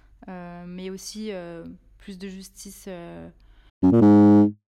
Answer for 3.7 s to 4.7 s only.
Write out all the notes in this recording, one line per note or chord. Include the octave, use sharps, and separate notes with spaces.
F#2
A#2
G#2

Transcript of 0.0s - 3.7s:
mais aussi plus de justice